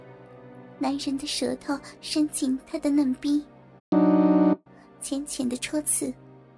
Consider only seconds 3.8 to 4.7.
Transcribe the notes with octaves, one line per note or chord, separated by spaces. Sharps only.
F#3 D4 D#4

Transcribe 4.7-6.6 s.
浅浅的戳刺，